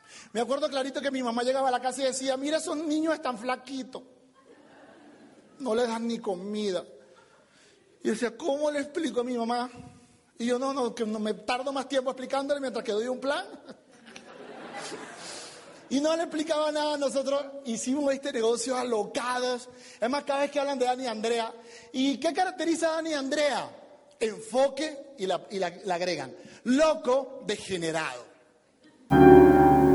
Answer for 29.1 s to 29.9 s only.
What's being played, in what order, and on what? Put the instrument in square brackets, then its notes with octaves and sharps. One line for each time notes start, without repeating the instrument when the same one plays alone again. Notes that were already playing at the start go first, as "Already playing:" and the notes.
Already playing: [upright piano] D2 C#3 F#3 G5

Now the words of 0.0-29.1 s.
Me acuerdo clarito que mi mamá llegaba a la casa y decía, mira, esos niños están flaquitos. No les dan ni comida. Y decía, ¿cómo le explico a mi mamá? Y yo, no, no, que no me tardo más tiempo explicándole mientras que doy un plan. Y no le explicaba nada, nosotros hicimos este negocio alocados. Es más, cada vez que hablan de Dani y Andrea, ¿y qué caracteriza a Dani y Andrea? Enfoque y, la, agregan, loco, degenerado.